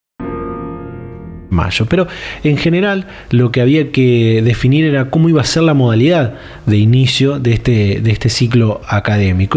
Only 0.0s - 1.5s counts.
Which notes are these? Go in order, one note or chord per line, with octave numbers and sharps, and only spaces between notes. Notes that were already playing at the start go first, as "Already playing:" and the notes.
E1 F#2 F3 A#3